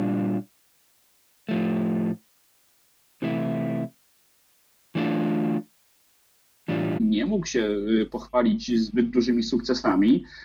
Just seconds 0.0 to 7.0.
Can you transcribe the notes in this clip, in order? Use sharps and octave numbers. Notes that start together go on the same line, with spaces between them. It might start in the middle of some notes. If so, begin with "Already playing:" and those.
Already playing: A#2 G3 D4 F4
A2 F3 A3
C3 E3 A3 E4
E3 A3 D4 F4
A2 E3 G3 D4 F4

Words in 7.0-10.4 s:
nie mógł się y, pochwalić zbyt dużymi sukcesami.